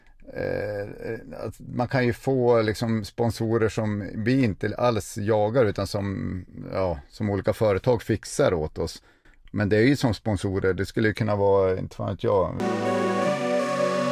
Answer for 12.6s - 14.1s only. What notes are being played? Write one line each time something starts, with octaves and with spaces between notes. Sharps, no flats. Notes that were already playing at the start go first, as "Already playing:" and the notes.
Already playing: A2 G3 B3 F#4
C#5
C#3 F#3 B3 D5
C#5